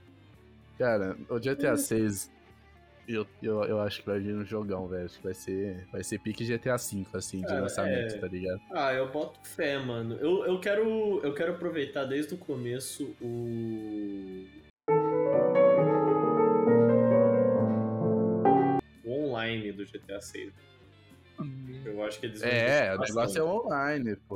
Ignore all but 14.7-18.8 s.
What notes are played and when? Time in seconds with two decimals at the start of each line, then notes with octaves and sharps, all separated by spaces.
14.88 D#3 A4
15.11 B4
15.26 C#5
15.33 F#3 B3 D5
15.55 C#5
15.77 D#3 G#4
15.86 A4
15.95 G#4
16.08 G#4
16.22 G3 A#3
16.37 A4
16.67 A#2 A#4
16.89 C5
17.10 G3 B3 C#5
17.33 C5
17.55 A2
18.01 F3 A3
18.45 C#3 G4
18.56 F#4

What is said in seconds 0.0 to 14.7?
Cara, o GTA 6, eu, eu, eu acho que vai vir um jogão, velho. Acho que vai ser, vai ser pique GTA 5, assim, de Cara, lançamento, é. tá ligado? Ah, eu boto fé, mano. Eu, eu, quero, eu quero aproveitar desde o começo o,